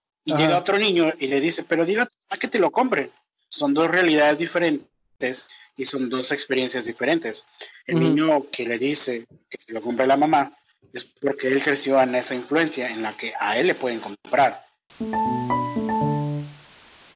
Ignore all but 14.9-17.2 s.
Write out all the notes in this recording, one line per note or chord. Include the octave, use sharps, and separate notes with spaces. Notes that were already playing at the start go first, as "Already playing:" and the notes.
A3
A5
B2
D4 B5
A3
A5
D3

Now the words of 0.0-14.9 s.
Y llega otro niño y le dice, pero dile a que te lo compre. Son dos realidades diferentes y son dos experiencias diferentes. El niño que le dice que se lo compre la mamá es porque él creció en esa influencia en la que a él le pueden comprar.